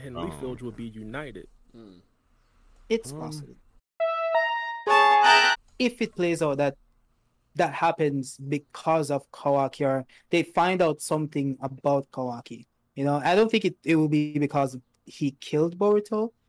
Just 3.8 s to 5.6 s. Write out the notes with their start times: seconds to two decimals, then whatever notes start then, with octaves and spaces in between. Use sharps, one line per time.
4.00 E5
4.35 A#5
4.87 G#4 C#5 A5
5.24 E5 G5 A5 A#5 F#6